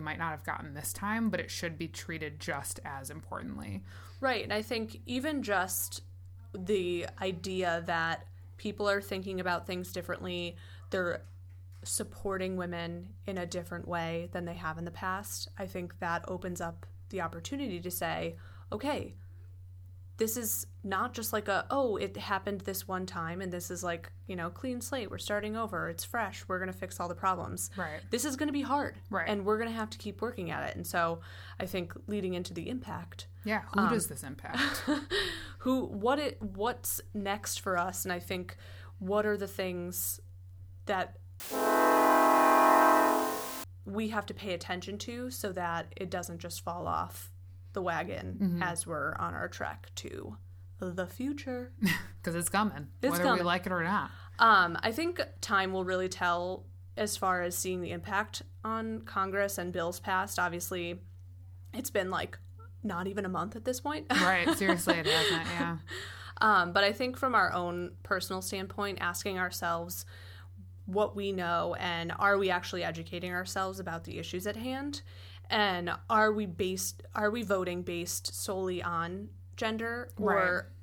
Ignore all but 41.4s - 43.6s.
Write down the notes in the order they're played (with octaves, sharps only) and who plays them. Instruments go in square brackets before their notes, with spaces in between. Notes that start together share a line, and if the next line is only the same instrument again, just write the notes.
[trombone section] A3 C4 D#4 F4 G#4 B4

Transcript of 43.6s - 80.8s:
we have to pay attention to so that it doesn't just fall off the wagon as we're on our trek to the future Because it's coming, It's whether we coming. like it or not. um, i think time will really tell as far as seeing the impact on congress and bills passed obviously it's been like not even a month at this point Right. Seriously, it hasn't. Yeah. Um, but I think from our own personal standpoint, asking ourselves what we know and are we actually educating ourselves about the issues at hand? And are we based are we voting based solely on gender or Right.